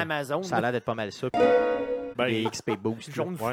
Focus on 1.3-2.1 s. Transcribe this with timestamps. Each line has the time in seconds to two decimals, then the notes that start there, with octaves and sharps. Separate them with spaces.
1.34 F5
1.37 D#4
1.40 B4
1.43 C#4